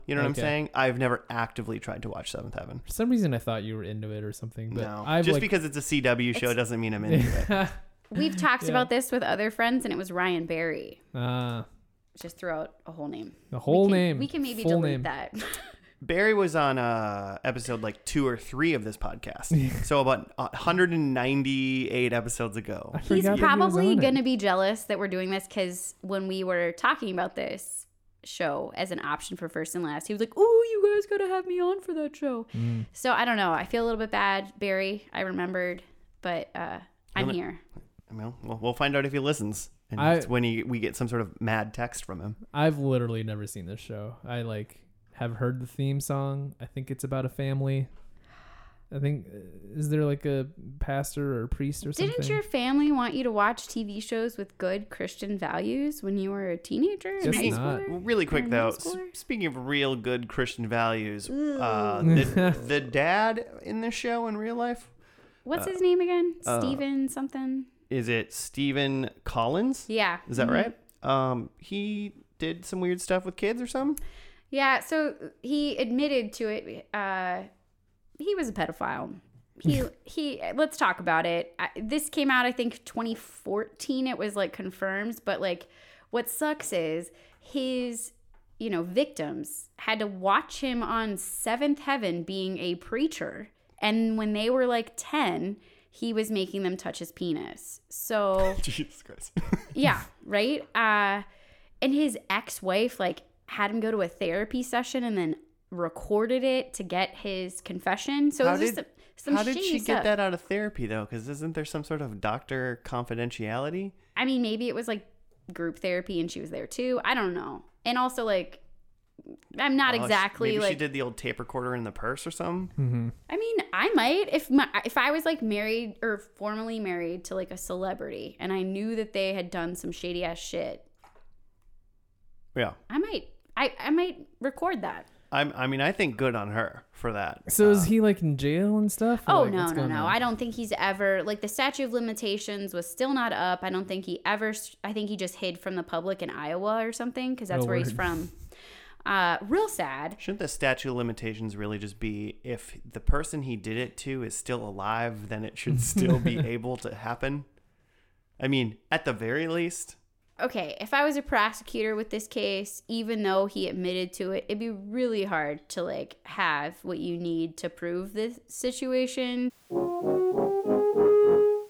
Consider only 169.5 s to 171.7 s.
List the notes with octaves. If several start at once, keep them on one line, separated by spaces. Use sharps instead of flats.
D2 C#3 F#3 F4
G#2 D#3 G#3 C#4 F#4
E2 C#3 F#3 A3 G4
B2 G#3 C4 D#4 G#4
G2 D#3 G3 A#3 G#4
F#2 C#3 F3 A#3